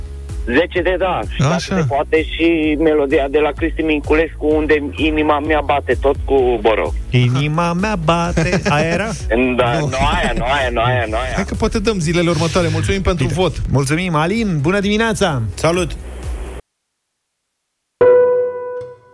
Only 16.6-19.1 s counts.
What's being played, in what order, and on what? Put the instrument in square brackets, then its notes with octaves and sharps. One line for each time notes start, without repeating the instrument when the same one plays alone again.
[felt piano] B4